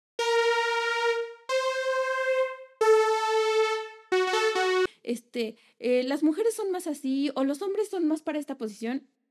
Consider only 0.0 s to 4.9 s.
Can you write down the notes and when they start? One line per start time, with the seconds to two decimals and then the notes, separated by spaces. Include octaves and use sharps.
0.19 A#4
1.49 C5
2.81 A4
4.12 F#4
4.27 F#4
4.33 A4
4.55 F#4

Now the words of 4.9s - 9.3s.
este, eh, las mujeres son más así o los hombres son más para esta posición,